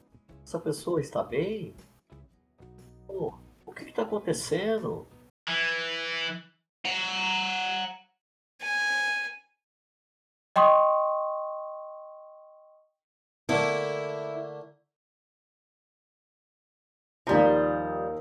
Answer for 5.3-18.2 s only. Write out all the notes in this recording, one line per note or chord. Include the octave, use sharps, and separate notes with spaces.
E3
F#5 A#5
G#5
D#5 G5 C6 C#6 D#6
D3 A3 A#3 E4
D#2 F3 G3 A#5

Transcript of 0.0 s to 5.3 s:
Essa pessoa está bem? Oh, o que está acontecendo?